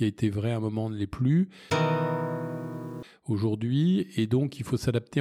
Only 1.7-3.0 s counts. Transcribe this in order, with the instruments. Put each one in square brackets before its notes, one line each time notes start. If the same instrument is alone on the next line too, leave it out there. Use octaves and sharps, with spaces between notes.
[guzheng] B2 D#3 E3 E4 A#4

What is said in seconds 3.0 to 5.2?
aujourd'hui. Et donc il faut s'adapter